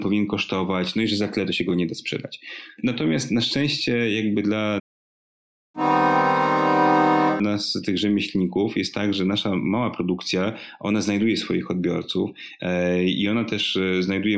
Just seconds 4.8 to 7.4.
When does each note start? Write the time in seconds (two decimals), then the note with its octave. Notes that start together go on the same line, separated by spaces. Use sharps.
5.77 D#3 G3 B3 C4 D#4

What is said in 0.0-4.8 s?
powinien kosztować, no i że za tyle to się go nie da sprzedać. Natomiast na szczęście jakby dla